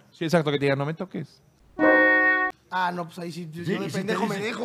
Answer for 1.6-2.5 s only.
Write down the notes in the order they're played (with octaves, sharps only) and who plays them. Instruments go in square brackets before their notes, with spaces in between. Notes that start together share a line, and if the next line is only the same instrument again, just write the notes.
[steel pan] D#4 C5 [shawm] F#4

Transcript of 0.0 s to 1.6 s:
Sí, exacto, que te digan, no me toques.